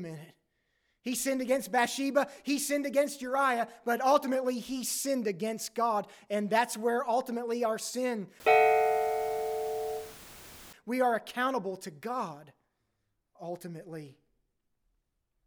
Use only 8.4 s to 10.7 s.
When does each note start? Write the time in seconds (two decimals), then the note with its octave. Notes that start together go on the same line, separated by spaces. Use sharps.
8.46 A4 D#5 F5 F#5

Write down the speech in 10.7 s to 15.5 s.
we are accountable to God, ultimately.